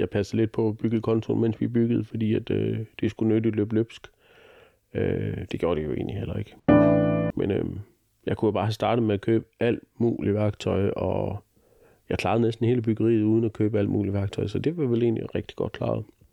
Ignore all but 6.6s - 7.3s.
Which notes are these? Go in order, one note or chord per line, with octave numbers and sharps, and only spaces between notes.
A1 A2 E3 D4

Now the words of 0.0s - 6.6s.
Jeg passede lidt på at bygge kontoen, mens vi byggede, fordi at, øh, det skulle nyttigt løbe løbsk. Øh, det gjorde det jo egentlig heller ikke.